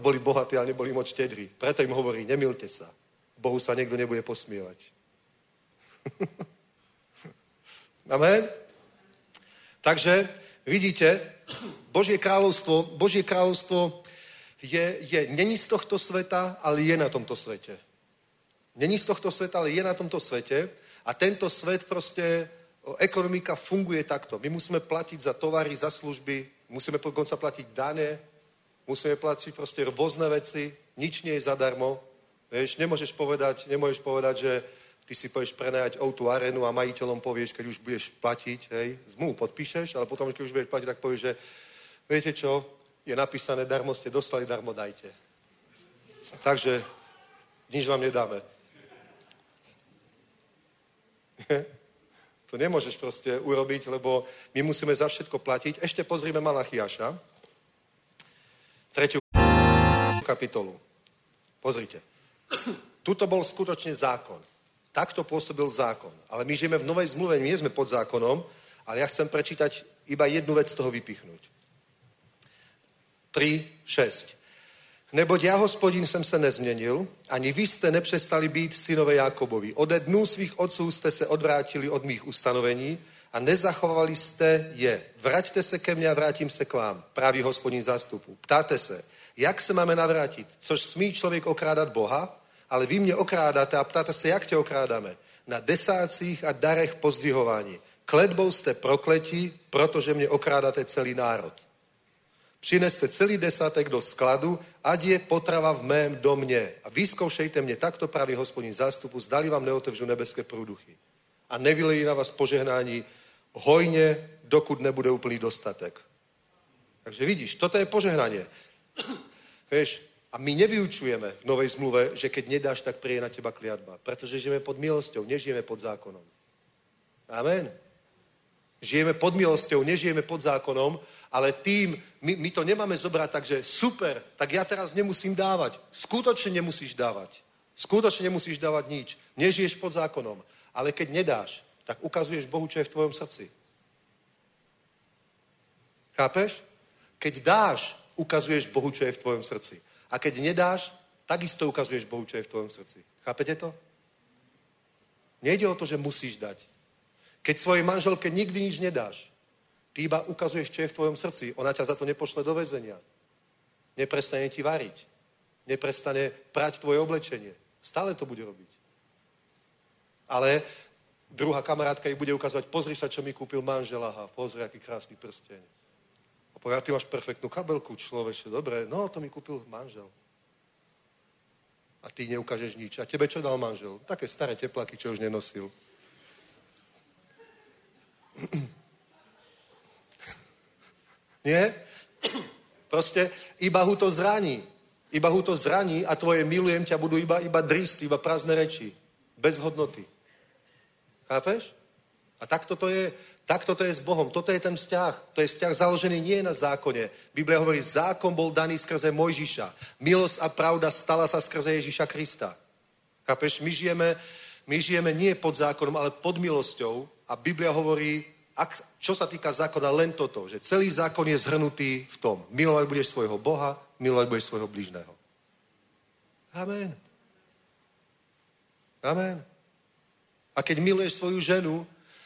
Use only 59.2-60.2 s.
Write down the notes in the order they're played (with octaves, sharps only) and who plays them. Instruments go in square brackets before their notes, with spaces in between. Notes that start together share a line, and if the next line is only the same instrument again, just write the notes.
[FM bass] D#2 [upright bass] G#2 [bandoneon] A#3 C4 C#4 [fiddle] F4 A5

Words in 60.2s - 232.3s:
kapitolu. Pozrite. Tuto bol skutočne zákon. Takto pôsobil zákon. Ale my žijeme v novej zmluve, nie sme pod zákonom, ale ja chcem prečítať iba jednu vec z toho vypichnúť. 3, 6. Neboť ja, hospodin, jsem se nezměnil, ani vy jste nepřestali být synové Jakobovi. Ode dnů svých otců jste se odvrátili od mých ustanovení a nezachovali jste je. Vraťte se ke mně a vrátím se k vám, právě hospodin zástupu. Ptáte se, jak se máme navrátit? Což smí člověk okrádat Boha, ale vy mě okrádáte a ptáte se, jak tě okrádáme? Na desácích a darech pozdvihování. Kledbou jste prokletí, protože mě okrádáte celý národ. Přineste celý desátek do skladu, ať je potrava v mém domě. A vyzkoušejte mě, takto pravý hospodin zástupu, zdali vám neotevřu nebeské průduchy. A nevylejí na vás požehnání hojně, dokud nebude úplný dostatek. Takže vidíš, toto je požehnanie. Vieš, a my nevyučujeme v Novej zmluve, že keď nedáš, tak príde na teba kliatba. Pretože žijeme pod milosťou, nežijeme pod zákonom. Amen. Žijeme pod milosťou, nežijeme pod zákonom Ale tým, my, my to nemáme zobrať tak, že super, tak ja teraz nemusím dávať. Skutočne nemusíš dávať. Skutočne nemusíš dávať nič. Nežiješ pod zákonom. Ale keď nedáš, tak ukazuješ Bohu, čo je v tvojom srdci. Chápeš? Keď dáš, ukazuješ Bohu, čo je v tvojom srdci. A keď nedáš, takisto ukazuješ Bohu, čo je v tvojom srdci. Chápete to? Nejde o to, že musíš dať. Keď svojej manželke nikdy nič nedáš, ty iba ukazuješ, čo je v tvojom srdci. Ona ťa za to nepošle do väzenia. Neprestane ti variť. Neprestane prať tvoje oblečenie. Stále to bude robiť. Ale druhá kamarátka jej bude ukazovať, pozri sa, čo mi kúpil manžel, aha, pozri, aký krásny prsteň. Povie, ty máš perfektnú kabelku, človeče, dobre, no, to mi kúpil manžel. A ty neukážeš nič. A tebe čo dal manžel? Také staré teplaky, čo už nenosil. Nie? Proste iba ho to zraní. Iba ho to zraní a tvoje milujem ťa budú iba, iba dristy, iba prázdne reči. Bez hodnoty. Chápeš? A takto to je, takto to je s Bohom. Toto je ten vzťah. To je vzťah založený nie na zákone. Biblia hovorí, zákon bol daný skrze Mojžiša. Milosť a pravda stala sa skrze Ježíša Krista. Chápeš? My žijeme, my žijeme nie pod zákonom, ale pod milosťou. A Biblia hovorí, ak, čo sa týka zákona, len toto, že celý zákon je zhrnutý v tom. Milovať budeš svojho Boha, milovať budeš svojho blížneho. Amen. Amen. A keď miluješ svoju ženu,